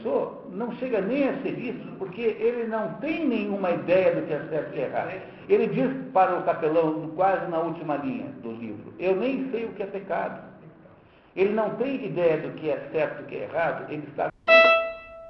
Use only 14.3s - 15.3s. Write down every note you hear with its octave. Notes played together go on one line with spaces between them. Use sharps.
E5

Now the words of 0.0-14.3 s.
não chega nem a ser isso, porque ele não tem nenhuma ideia do que é certo e errado. Ele diz para o capelão, quase na última linha do livro, eu nem sei o que é pecado. Ele não tem ideia do que é certo e o que é errado, ele está